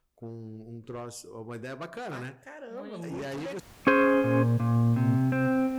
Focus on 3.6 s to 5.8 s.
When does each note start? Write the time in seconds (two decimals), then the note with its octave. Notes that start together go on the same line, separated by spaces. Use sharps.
3.87 C#4 G#4 C5
4.24 A#2
4.60 A#2
4.96 C3
5.32 C4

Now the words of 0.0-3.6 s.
com um troço, uma ideia bacana, né? Caramba, Muito E aí legal.